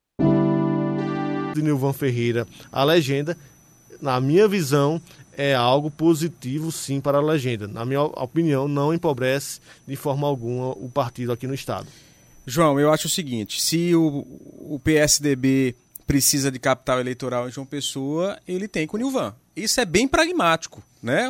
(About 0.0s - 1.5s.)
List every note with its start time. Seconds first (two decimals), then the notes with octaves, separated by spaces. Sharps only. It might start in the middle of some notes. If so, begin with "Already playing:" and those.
0.19 D3 G3 B3 D4 E4
0.98 G4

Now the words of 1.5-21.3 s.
de Nilvan Ferreira à legenda, na minha visão, é algo positivo sim para a legenda. Na minha opinião, não empobrece de forma alguma o partido aqui no estado. João, eu acho o seguinte: se o, o PSDB precisa de capital eleitoral em João Pessoa, ele tem com o Nilvan. Isso é bem pragmático, né?